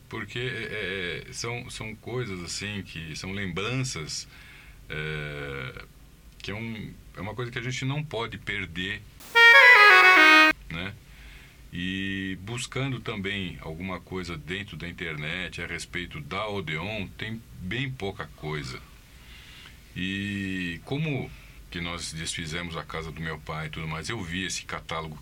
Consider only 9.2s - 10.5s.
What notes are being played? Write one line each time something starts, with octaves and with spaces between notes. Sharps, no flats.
A#4
C#5
B4
G#4
F#4
F#4
D#4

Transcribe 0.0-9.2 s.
Porque é, é, são, são coisas assim que são lembranças é, que é, um, é uma coisa que a gente não pode perder,